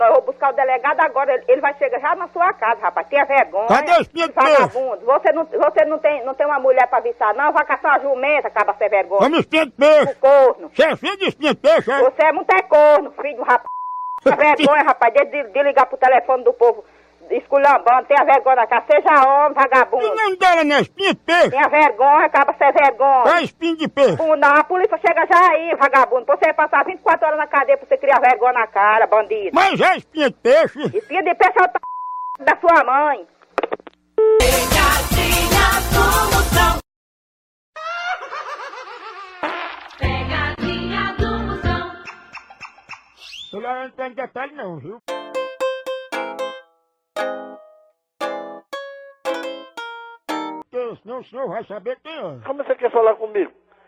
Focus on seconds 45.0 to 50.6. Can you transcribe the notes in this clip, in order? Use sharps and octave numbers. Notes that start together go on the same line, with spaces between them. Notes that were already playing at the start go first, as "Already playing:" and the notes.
F3 A3 D4 C5
C5
C5
C5
E3 G#3 C4 E4 A#4
C5
E3 G#3 C4 D#5
E3 G#3 C4 D5
C#5
E3 G#3 C#4 E4 C5
B4
C5
A#4
D#3 G3 A#3 D#4 A4